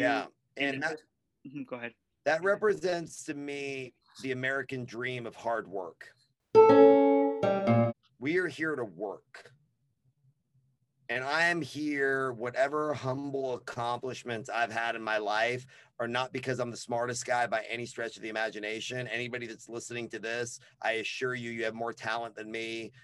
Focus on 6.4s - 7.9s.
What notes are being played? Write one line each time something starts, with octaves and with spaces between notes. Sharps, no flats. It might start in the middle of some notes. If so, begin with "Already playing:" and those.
A4
C#4
G3
A#2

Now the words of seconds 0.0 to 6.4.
Yeah. And that, Mhm, Go ahead. that represents to me the American dream of hard work.